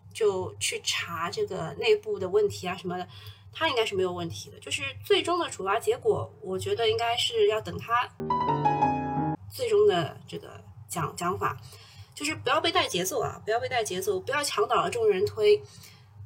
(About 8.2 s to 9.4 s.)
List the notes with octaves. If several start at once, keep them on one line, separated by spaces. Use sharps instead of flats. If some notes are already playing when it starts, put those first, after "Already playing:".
Already playing: D#2
B5
B5
D3 A#5
G#5
F2 G#5
D#3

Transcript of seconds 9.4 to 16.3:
最终的这个讲讲法，就是不要被带节奏啊，不要被带节奏，不要墙倒了众人推。